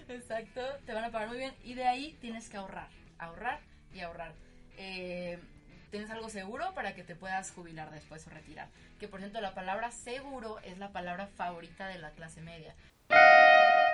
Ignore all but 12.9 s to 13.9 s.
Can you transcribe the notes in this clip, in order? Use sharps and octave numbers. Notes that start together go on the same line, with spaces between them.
D#5 F5 F#5